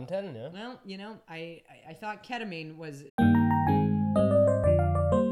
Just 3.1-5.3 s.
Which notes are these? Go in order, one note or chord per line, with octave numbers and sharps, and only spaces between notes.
G2 D#3 G3 A#3 G5
A#5
A#5
G2 D#3 G#3 C4 G#5
G#2 G3 C4 D#5
D5
C5
F2 D3 F3 D5
F5
D5
G3 A#3 C5